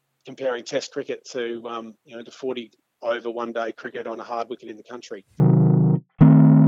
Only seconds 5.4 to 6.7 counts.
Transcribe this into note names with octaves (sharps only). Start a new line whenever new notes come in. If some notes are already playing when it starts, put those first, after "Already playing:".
Already playing: C3 D#3 F#3
D#3 A3 C4